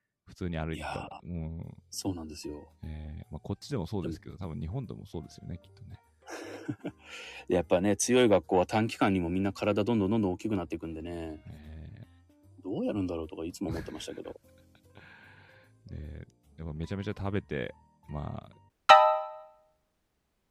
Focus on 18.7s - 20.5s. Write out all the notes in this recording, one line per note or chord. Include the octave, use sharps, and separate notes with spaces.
D#5 G5 A5 B5 D#6 E6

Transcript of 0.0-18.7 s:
普通に歩いてた。うん。そうなんですよ。えーまあ、こっちでもそうですけど、多分日本でもそうですよね、きっとね。で やっぱね、強い学校は短期間にもみんな体どんどんどんどん大きくなっていくんでね、えどうやるんだろうとかいつも思ってましたけど。ーで、やっぱめちゃめちゃ食べて、ま